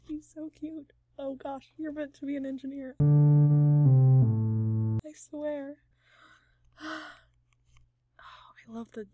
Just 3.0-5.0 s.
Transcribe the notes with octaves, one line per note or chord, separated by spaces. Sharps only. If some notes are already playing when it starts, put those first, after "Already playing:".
Already playing: D3
D3
C3
A2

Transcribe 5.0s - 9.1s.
I swear. I love the.